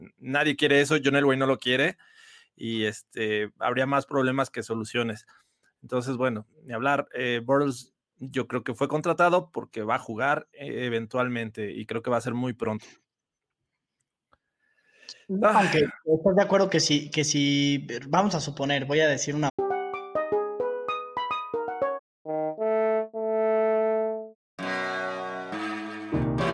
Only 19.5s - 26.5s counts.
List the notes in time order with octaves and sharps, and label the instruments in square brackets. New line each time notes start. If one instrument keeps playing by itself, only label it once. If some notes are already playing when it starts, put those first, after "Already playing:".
[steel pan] G4
F#5
D6
D#5
G#4
B4
D#6
B5
D#6
A#4
F#5
C#5
[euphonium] D#3
A3
A3
[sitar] F#2 B2
G#2
[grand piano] C2 A#2 D#3
[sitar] A2 E3 [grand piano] G4 C#5